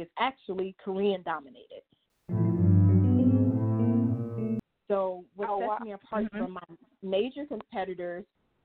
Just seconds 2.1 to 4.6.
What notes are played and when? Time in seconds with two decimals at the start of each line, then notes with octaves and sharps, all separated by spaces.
2.29 A2 F3
2.38 E3
2.45 F3
2.59 G2
2.89 F#3
3.04 B3
3.19 G#2 C4
3.49 A2
3.79 A#3
4.09 A#2
4.38 A3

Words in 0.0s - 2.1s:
is actually Korean dominated.